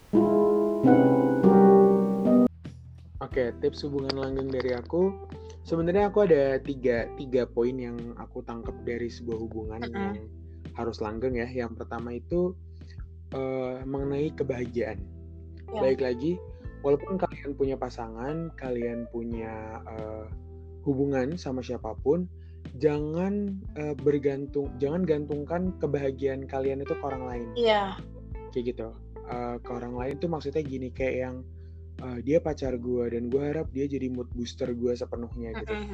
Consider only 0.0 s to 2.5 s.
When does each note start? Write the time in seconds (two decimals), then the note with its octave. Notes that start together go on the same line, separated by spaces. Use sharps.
0.13 G#3 E4 F4
0.83 C3 C4 C#4 D#4 B4 F#5
1.43 F#3 G3 F#4 G4 A#4
2.25 B3 D#5